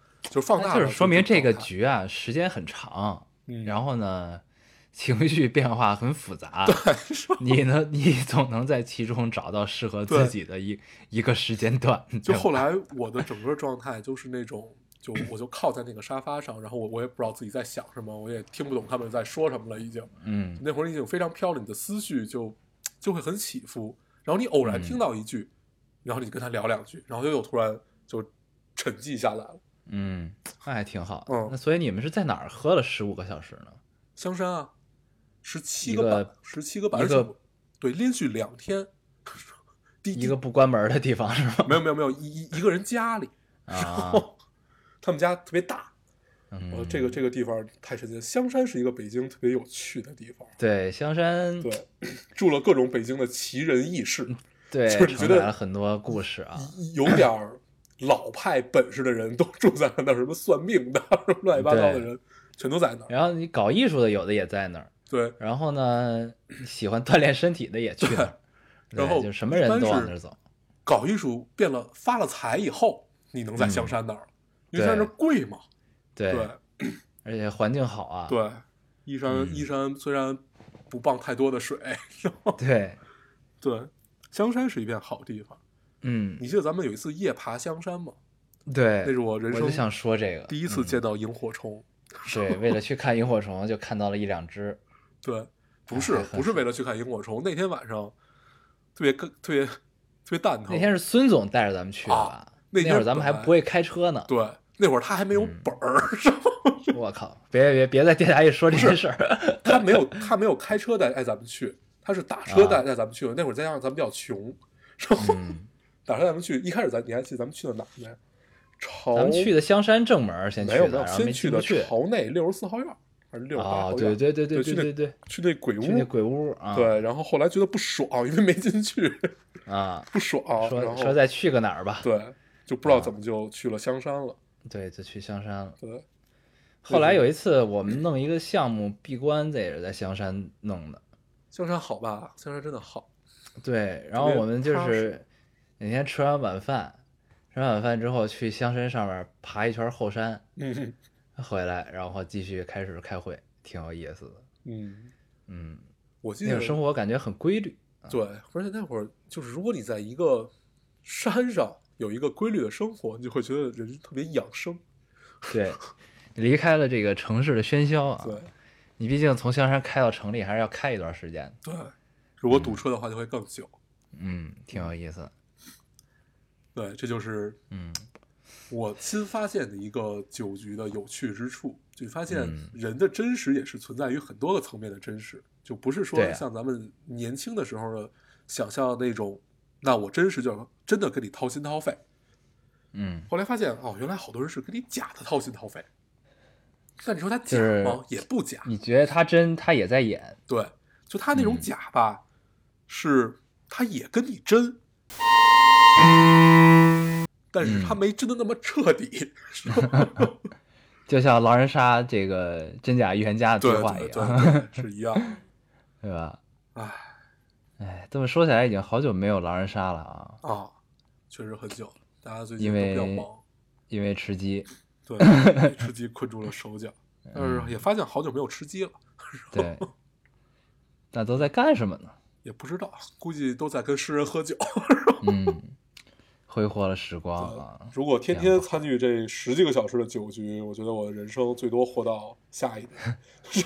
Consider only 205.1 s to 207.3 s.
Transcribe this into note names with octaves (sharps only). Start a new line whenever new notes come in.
A#5 C6
E3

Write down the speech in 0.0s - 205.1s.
就是放大就是说明这个，局啊时间很长，嗯。然后呢情绪变化很复杂， 对你呢 你总能在其中找到适合自己的一一个时间段。就后来我的整个状态就是那种，就我就靠在那个沙发上，然后我我也不知道自己在想什么，我也听不懂他们在说什么了，已经。嗯。那会儿已经非常飘了，你的思绪就就会很起伏，然后你偶然听到一句，然后你跟他聊两句，然后又又突然就沉寂下来了。嗯，那还挺好。嗯那所以你们是在哪儿喝了十五个小时呢？香山啊，十七个个板，十七个板，一个而且对，连续两天，第一个不关门的地方是吗？没有没有没有一一一个人家里，然啊，后他们家特别大，嗯呃，这个这个地方太神奇了。香山是一个北京特别有趣的地方，对香山，对，住了各种北京的奇人异事，对，就是觉得很多故事啊。有点儿老派本事的人都住在那儿，什么算命的、 什么乱七八糟的人，全都在那儿。然后你搞艺术的有的也在那儿，对，然后呢，喜欢锻炼身体的也去那儿，然后对就什么人都往那儿走。搞艺术变了发了财以后，你能在香山那儿了，因为它那贵嘛。对，对。而且环境好啊。对，依山依山虽然不傍太多的水，对，对，香山是一片好地方。嗯，你记得咱们有一次夜爬香山吗？对，那是我人生我就想说这个，第一次见到萤火虫。对，为了去看萤火虫，就看到了一两只。对，不是不是为了去看萤火虫，那天晚上特别特别特别蛋疼。那天是孙总带着咱们去的吧啊？那天会儿咱们还不会开车呢。对，那会儿他还没有嗯本儿，我靠！别别别在电台里说这些事儿。他没有他没有开车带带咱们去，他是打车啊带带咱们去的。那会儿再加上咱们比较穷，然后嗯，打车带咱们去。一开始咱你还记得咱们去的哪儿没？朝咱们去的香山正门儿先去的，没有没有，然后先去的。朝内六十四号院还是六十八啊，号院？对对对对对对对，去那鬼屋，去那鬼屋啊，对，然后后来觉得不爽，因为没进去，啊，不爽，说说再去个哪儿吧，对，就不知道怎么就去了香山了。对，就去香山了。对，后来有一次我们弄一个项目闭关，这也是在香山弄的。香山好吧？香山真的好。对，然后我们就是那天吃完晚饭，吃完晚饭之后去香山上面爬一圈后山，嗯回来然后继续开始开会，挺有意思的。嗯，嗯，我记得那种生活感觉很规律。对，而且那会儿就是，如果你在一个山上有一个规律的生活，你就会觉得人特别养生。对，离开了这个城市的喧嚣啊，对你毕竟从香山开到城里还是要开一段时间。对，如果堵车的话就会更久。嗯，挺有意思的。对，这就是嗯我新发现的一个酒局的有趣之处，就发现嗯人的真实也是存在于很多个层面的真实，就不是说像咱们年轻的时候的想象那种，那我真实就真的跟你掏心掏肺。嗯，后来发现哦，原来好多人是跟你假的掏心掏肺。但你说他假就是吗？也不假。你觉得他真，他也在演。对，就他那种嗯假吧，是他也跟你真，